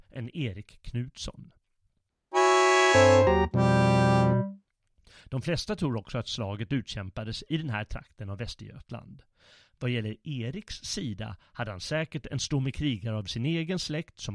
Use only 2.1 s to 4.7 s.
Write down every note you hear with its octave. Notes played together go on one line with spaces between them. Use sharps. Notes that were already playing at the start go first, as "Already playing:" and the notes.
E4 F#4 C#5 G#5
G2 C4 A4 C5
D#2 F#3 G4 A#5
F2 B2 G3 G4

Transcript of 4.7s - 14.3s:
De flesta tror också att slaget utkämpades i den här trakten av Västergötland. Vad gäller Eriks sida hade han säkert en stomme krigare av sin egen släkt som